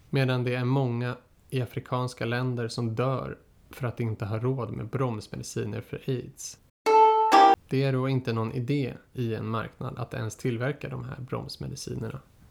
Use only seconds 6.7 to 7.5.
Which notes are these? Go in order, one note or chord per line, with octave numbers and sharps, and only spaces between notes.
A4
A#3 C#4 E4 G4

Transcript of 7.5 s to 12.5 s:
Det är då inte någon idé i en marknad att ens tillverka de här bromsmedicinerna